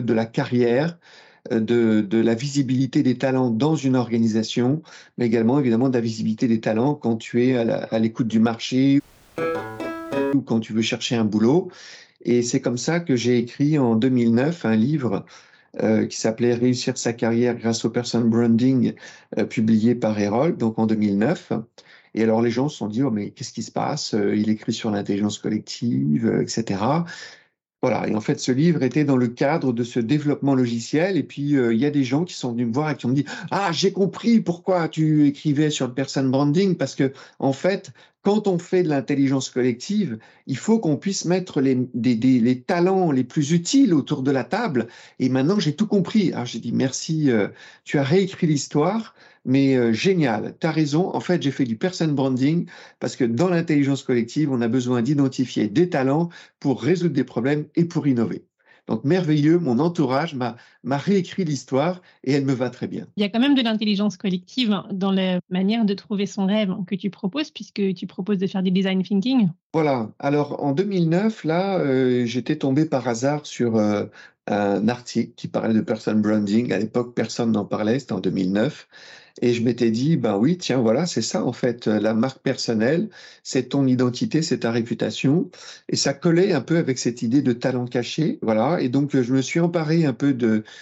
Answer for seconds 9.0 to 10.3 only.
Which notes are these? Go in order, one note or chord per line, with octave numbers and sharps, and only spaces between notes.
E3
A2
E4
C#3